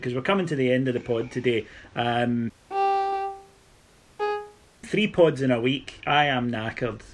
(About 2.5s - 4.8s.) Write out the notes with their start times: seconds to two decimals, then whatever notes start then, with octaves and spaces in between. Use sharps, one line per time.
2.73 G4
4.20 G#4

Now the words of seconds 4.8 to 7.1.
three pods in a week. I am knackered.